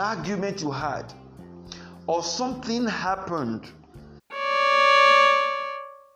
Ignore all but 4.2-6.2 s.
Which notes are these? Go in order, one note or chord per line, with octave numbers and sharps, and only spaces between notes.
C#5 D5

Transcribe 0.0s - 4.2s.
argument you had or something happened